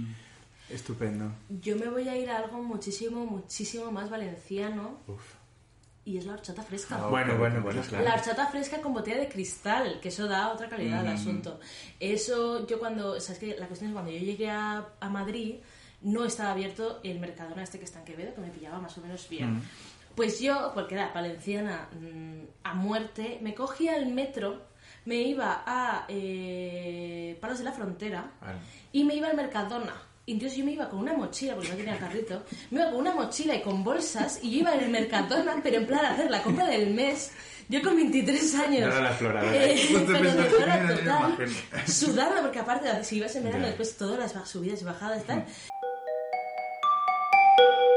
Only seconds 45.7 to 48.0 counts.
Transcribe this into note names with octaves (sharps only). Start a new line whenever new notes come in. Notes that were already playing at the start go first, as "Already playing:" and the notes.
Already playing: G5
B4
D#5
F#5
F#5
D6
F#5
G5
B4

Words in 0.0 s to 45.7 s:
Estupendo. Yo me voy a ir a algo muchísimo, muchísimo más valenciano Uf. y es la horchata fresca. Ah, Bueno, bueno, bueno, claro. La horchata fresca con botella de cristal, que eso da otra calidad Mm. al asunto. Eso, yo cuando, o sea, es que la cuestión es cuando yo llegué a, a Madrid, no estaba abierto el Mercadona este que está en Quevedo, que me pillaba más o menos bien. Mm. Pues yo, porque era valenciana mm, a muerte, me cogía el metro, me iba a eh, Palos de la Frontera Vale. y me iba al Mercadona. Y entonces yo me iba con una mochila, porque no tenía carrito, me iba con una mochila y con bolsas, y yo iba en el Mercadona, pero en plan a hacer la compra del mes. Yo con 23 años. No era la exploradora. Eh, Pues te pero de flora total, sudando, porque aparte, si ibas en verano, después todas las subidas y bajadas, tal.